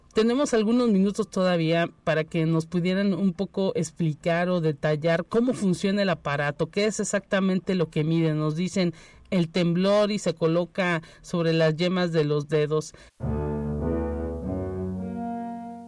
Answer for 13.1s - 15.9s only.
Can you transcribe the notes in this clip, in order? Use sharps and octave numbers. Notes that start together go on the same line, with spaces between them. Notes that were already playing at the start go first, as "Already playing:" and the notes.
D2
E2
F#2
A#3